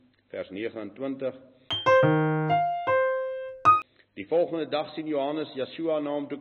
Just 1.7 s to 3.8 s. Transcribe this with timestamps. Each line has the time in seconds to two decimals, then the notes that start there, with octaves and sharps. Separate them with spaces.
1.71 G7
1.86 C5
2.03 D#3
2.50 F5
2.87 C5
3.65 D#6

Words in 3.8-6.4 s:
Die volgende dag sien Johannes Yeshua na hom toe